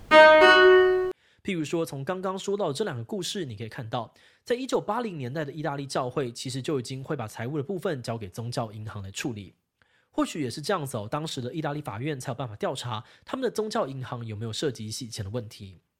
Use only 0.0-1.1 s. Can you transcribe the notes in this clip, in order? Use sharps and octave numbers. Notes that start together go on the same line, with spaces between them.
D#4
F#4